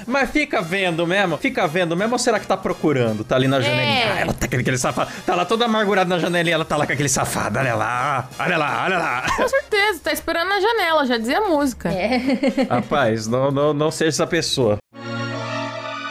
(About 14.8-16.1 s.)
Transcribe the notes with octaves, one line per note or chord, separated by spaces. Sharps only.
A#2 C#4 C#6 F6 A#6
D#5 E5 A5 A#5 D6
D6 D#6 F#6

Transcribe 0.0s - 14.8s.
mas fica vendo mesmo? Fica vendo mesmo ou será que tá procurando? Tá ali na janelinha. Ah, ela tá com aquele safado. Tá lá toda amargurada na janelinha, ela tá lá com aquele safado. Olha lá, olha lá, olha lá. Com certeza, tá esperando na janela, já dizia a música. É. Rapaz, não, não, não seja essa pessoa.